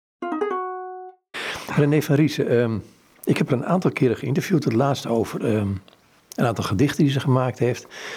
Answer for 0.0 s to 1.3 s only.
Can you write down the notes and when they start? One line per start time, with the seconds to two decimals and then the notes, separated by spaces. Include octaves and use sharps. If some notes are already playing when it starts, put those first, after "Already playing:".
0.22 F4
0.32 D#4
0.41 G#4
0.50 F#4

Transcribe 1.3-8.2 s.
René van Riesen... Um, ik heb er een aantal keren geïnterviewd, het laatste over ehm, een aantal gedichten die ze gemaakt heeft.